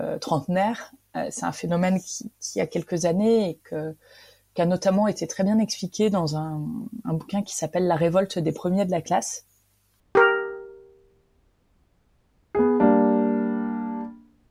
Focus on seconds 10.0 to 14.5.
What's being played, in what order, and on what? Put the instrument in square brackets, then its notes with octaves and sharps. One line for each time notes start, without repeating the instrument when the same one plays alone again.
[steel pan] G4 A#4
[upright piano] B3 G#4
G3 A#3 D4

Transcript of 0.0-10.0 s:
trentenaires. C'est un phénomène qui, a quelques années et qui a notamment été très bien expliqué dans un, bouquin qui s'appelle La révolte des premiers de la classe,